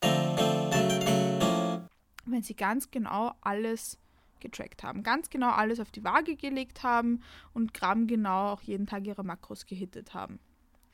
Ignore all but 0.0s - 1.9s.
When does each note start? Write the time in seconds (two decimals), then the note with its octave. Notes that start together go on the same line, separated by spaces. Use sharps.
0.02 D3 F3 A3 C4 A#5
0.37 D3 F3 A3 C4
0.72 C#3 F#3 A3 A5
0.90 G5
1.01 F5
1.06 C#3 F#3 A3 F#5
1.41 A2 F3 A#3 C#4